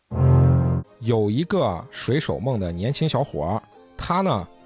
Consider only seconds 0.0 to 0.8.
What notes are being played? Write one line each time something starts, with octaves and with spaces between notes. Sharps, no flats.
F1 C3 D#3 F3